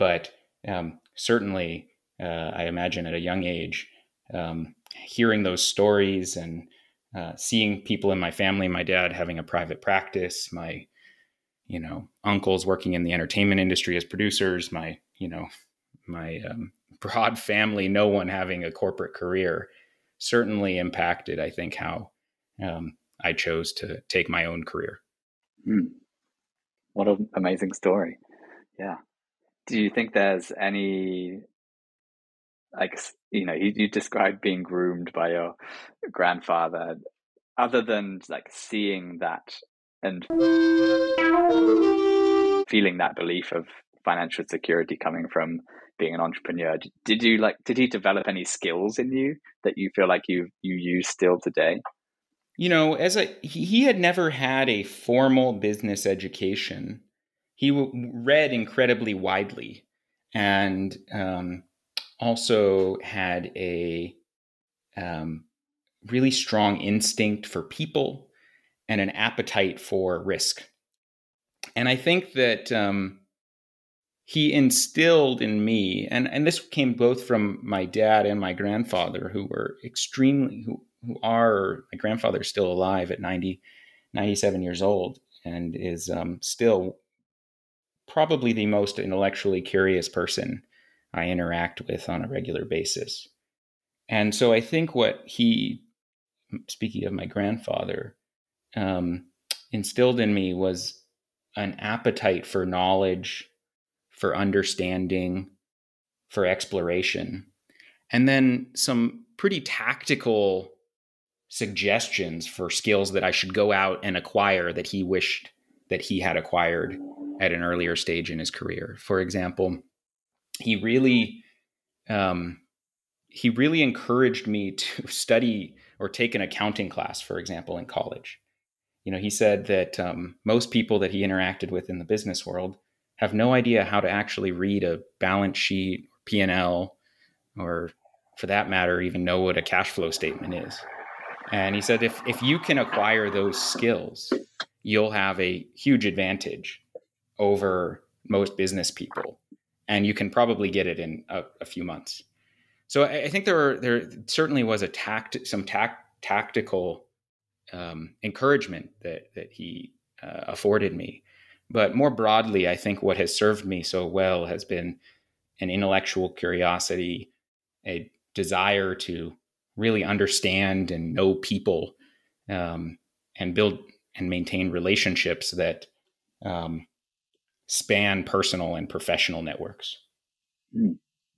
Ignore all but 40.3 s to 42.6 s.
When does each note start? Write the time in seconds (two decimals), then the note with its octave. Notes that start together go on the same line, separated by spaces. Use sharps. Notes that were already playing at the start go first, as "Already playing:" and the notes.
Already playing: E4
40.39 C5
41.18 E4
41.33 F4
41.48 E4 A#4
41.65 A4
41.75 F4
41.80 G4
41.96 G4
42.42 D4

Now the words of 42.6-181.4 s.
feeling that belief of financial security coming from being an entrepreneur did you like did he develop any skills in you that you feel like you you use still today you know, as a he had never had a formal business education. He read incredibly widely, and um, also had a um, really strong instinct for people and an appetite for risk. And I think that um, he instilled in me, and, and this came both from my dad and my grandfather, who were extremely, who who are my grandfather is still alive at 90 97 years old and is um, still probably the most intellectually curious person I interact with on a regular basis. And so I think what he, speaking of my grandfather, um, instilled in me was an appetite for knowledge, for understanding, for exploration, and then some pretty tactical suggestions for skills that I should go out and acquire that he wished that he had acquired at an earlier stage in his career. For example, he really um, he really encouraged me to study or take an accounting class, for example, in college. You know, he said that um, most people that he interacted with in the business world have no idea how to actually read a balance sheet, P and L, or for that matter, even know what a cash flow statement is. And he said, if, if you can acquire those skills, you'll have a huge advantage over most business people. And you can probably get it in a, a few months. So I, I, think there there certainly was a tact, some tact, tactical um, encouragement that, that he uh, afforded me. But more broadly, I think what has served me so well has been an intellectual curiosity, a desire to really understand and know people um, and build and maintain relationships that um, span personal and professional networks. Hmm.